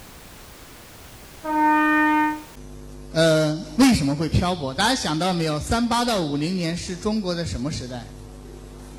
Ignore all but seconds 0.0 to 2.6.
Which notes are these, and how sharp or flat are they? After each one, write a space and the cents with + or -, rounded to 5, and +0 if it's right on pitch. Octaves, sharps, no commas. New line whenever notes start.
D#4 -35